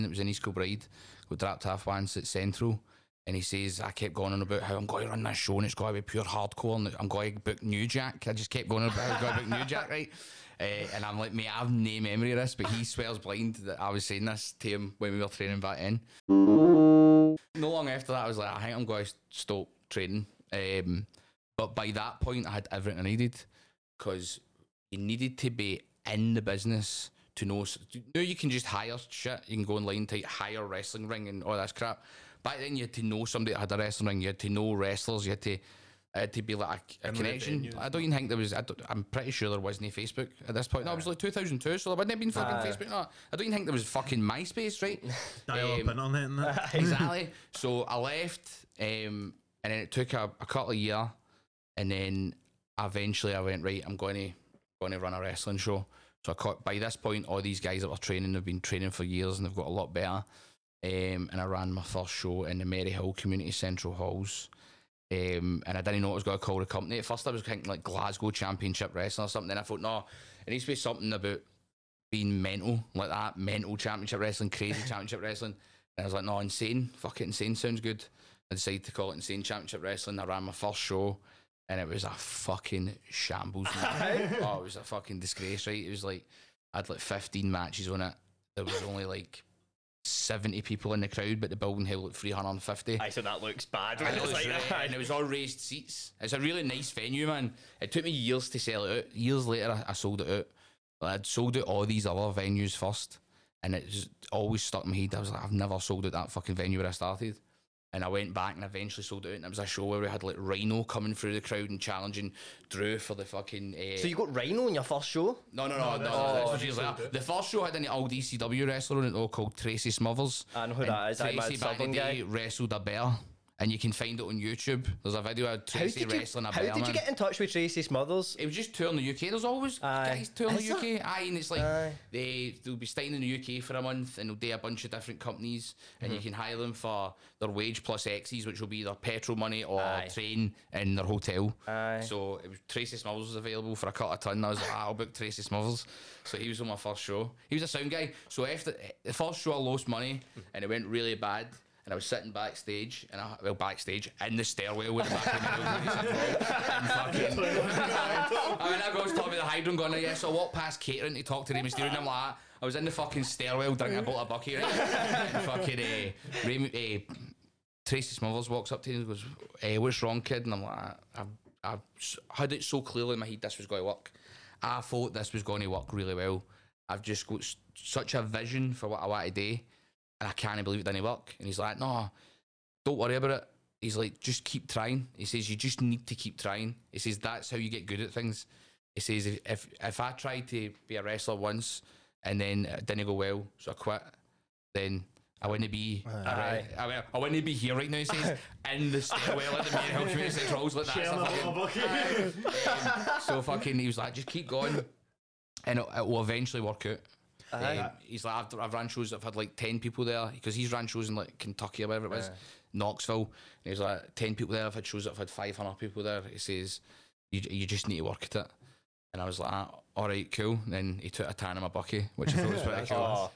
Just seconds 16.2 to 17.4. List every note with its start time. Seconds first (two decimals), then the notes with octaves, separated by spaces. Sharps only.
16.29 G2
16.46 G#2
16.56 D#3
16.65 F3
16.74 D#3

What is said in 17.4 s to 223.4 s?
No long after that, I was like, I think I'm going to stop training. Um, but by that point, I had everything I needed because you needed to be in the business to know. Now you can just hire shit. You can go online, type hire wrestling ring and all that crap. Back then, you had to know somebody that had a wrestling ring. You had to know wrestlers. You had to. It had to be like a, a connection. I don't even think there was. I I'm pretty sure there wasn't any Facebook at this point. No, it was like 2002, so there wouldn't have been fucking Aye. Facebook. No, I don't even think there was fucking MySpace, right? Dial Um, and that. exactly. So I left, um, and then it took a, a couple of year, and then eventually I went right. I'm going to going to run a wrestling show. So I caught, by this point, all these guys that were training have been training for years and they've got a lot better. Um, and I ran my first show in the Maryhill Community Central Halls. Um, and I didn't know what I was going to call the company. At first, I was thinking like Glasgow Championship Wrestling or something. Then I thought, no, it needs to be something about being mental, like that, mental championship wrestling, crazy championship wrestling. And I was like, no, insane. Fuck it, insane sounds good. I decided to call it Insane Championship Wrestling. I ran my first show and it was a fucking shambles. oh, it was a fucking disgrace, right? It was like I had like 15 matches on it. There was only like 70 people in the crowd, but the building held like 350. I said that looks bad. And it, was like and it was all raised seats. It's a really nice venue, man. It took me years to sell it out. Years later, I, I sold it out. I'd sold out all these other venues first, and it just always stuck in my head. I was like, I've never sold out that fucking venue where I started. And I went back and eventually sold it out, and it was a show where we had like Rhino coming through the crowd and challenging Drew for the fucking. Uh, So you got Rhino in your first show? no, no, no, no, this no, is- this oh, was years. The first show had an old ECW wrestler in it though called Tracy Smothers. I know who And that is. I'm Tracy back in the day wrestled a bear, and you can find it on YouTube. There's a video of How Tracy did, you, wrestling a how did you get in touch with Tracy Smothers? It was just touring the UK. There's always Aye. guys touring Is the UK. Aye, and it's like Aye. they they'll be staying in the UK for a month, and they'll do a bunch of different companies, and Mm-hmm. you can hire them for their wage plus X's, which will be their petrol money or Aye. train and their hotel. Aye. So it was Tracy Smothers was available for a cut of ton. I was like, ah, I'll book Tracy Smothers. So he was on my first show. He was a sound guy. So after the first show, I lost money, and it went really bad. And I was sitting backstage, and I, well, backstage in the stairwell with the back of the and fucking. I mean, that goes to me the hydrant going, yeah, so I walked past catering to talk to Rey Mysterio, and I'm like, I was in the fucking stairwell drinking a bottle of Bucky, right? and fucking, uh, Rey, uh, Tracy Smothers walks up to me and goes, eh, what's wrong, kid? And I'm like, I've, I've had it so clearly in my head this was going to work. I thought this was going to work really well. I've just got s- such a vision for what I want to do, and I can't believe it didn't work. And he's like, no, don't worry about it. He's like, just keep trying. He says, you just need to keep trying. He says, that's how you get good at things. He says, if if, if I tried to be a wrestler once and then it didn't go well, so I quit, then I wouldn't be. re- I, mean, I wouldn't be here right now. He says, in the stairwell at the main with St. Charles, like that's a fucking. Um, so fucking, he was like, just keep going, and it, it will eventually work out. Um, he's like, I've, I've ran shows. I've had like ten people there because he's ran shows in like Kentucky or whatever it was, Knoxville. And he's like, ten people there. I've had shows that I've had five hundred people there. He says, you you just need to work at it. And I was like, ah, all right, cool. And then he took a tan in my bucky, which I thought was pretty cool.